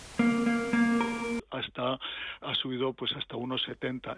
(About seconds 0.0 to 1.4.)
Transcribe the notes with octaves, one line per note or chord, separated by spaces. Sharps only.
A#3
A#3
A#3
A#4